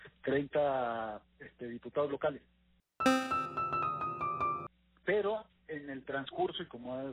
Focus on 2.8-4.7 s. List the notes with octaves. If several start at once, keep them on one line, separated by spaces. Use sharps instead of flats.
E6
C4 D#6
E6
E6
E6
D#6
D#6
D6
D6